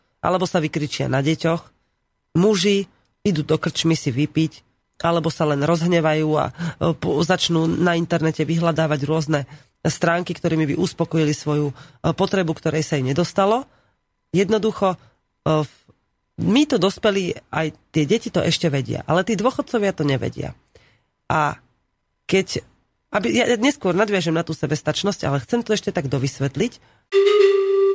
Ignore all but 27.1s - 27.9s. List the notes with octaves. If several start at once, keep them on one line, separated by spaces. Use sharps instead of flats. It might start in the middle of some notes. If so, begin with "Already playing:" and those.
G4
G#4
G4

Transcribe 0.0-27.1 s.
alebo sa vykričia na deťoch. Muži idú do krčmy si vypiť alebo sa len rozhnevajú a e, začnú na internete vyhľadávať rôzne stránky, ktorými by uspokojili svoju e, potrebu, ktorej sa im nedostalo. Jednoducho, my to dospelí, aj tie deti to ešte vedia, ale tí dôchodcovia to nevedia. A keď, aby, ja neskôr nadviažem na tú sebestačnosť, ale chcem to ešte tak dovysvetliť,